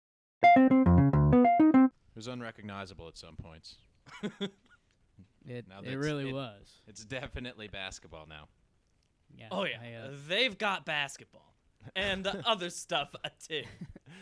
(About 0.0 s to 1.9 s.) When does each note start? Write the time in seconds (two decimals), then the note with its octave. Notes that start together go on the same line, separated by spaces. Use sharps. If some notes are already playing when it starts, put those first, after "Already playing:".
0.44 F5
0.56 C4
0.71 C4
0.86 F2
0.98 C#3
1.13 D2
1.33 B3
1.45 F5
1.60 D#4
1.74 C4